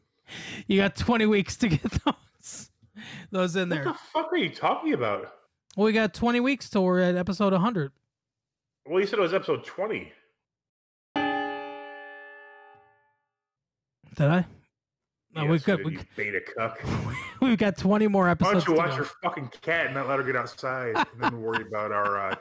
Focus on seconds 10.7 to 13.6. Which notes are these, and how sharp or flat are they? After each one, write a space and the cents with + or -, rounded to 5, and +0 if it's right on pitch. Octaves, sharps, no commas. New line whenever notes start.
D4 -30 G#4 +0 G5 +0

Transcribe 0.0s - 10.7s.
you got 20 weeks to get those, those in What there. What the fuck are you talking about? Well, we got 20 weeks till we're at episode 100. Well, you said it was episode 20.